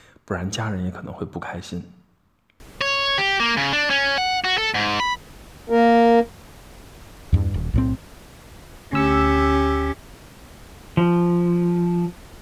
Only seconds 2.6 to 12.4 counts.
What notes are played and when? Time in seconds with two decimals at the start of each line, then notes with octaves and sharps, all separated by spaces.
2.81 C#5
3.18 G4
3.40 A#3
3.57 C#3
3.73 D4
3.90 C#4
4.18 F#5
4.44 F#4
4.58 A4
4.75 G#2
5.00 B5
5.70 A#3 A#4
7.32 E2 G2
7.54 D#1
7.73 B1 A2 C4
8.93 D2 C#4 G4 E6 C#7
10.97 F3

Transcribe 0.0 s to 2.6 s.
不然家人也可能会不开心。